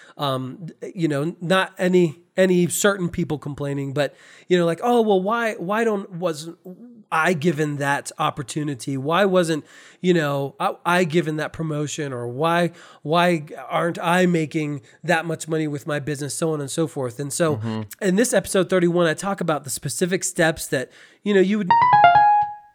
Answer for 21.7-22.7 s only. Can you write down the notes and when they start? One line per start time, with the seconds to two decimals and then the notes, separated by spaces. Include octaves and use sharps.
21.71 A#5
21.82 B5
21.93 G#5
22.04 F5
22.15 G#5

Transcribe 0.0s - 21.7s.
Um, you know not any any certain people complaining but you know like oh well why why don't wasn't I given that opportunity? Why wasn't, you know, I, I, given that promotion or why why aren't I making that much money with my business so on and so forth. And so mm-hmm. in this episode 31 I talk about the specific steps that, you know, you would